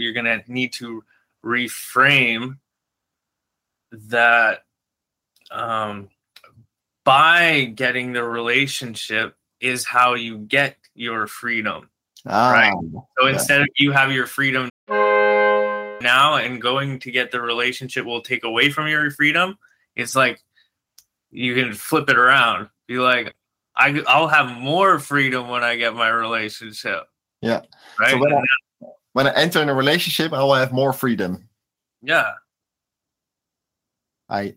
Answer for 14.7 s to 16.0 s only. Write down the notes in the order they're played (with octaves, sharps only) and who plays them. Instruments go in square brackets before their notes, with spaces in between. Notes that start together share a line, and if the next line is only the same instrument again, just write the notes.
[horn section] G#3 C5